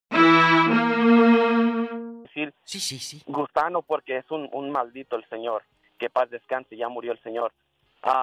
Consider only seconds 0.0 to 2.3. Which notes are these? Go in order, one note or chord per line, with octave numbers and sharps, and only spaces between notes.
E3 E4
A#3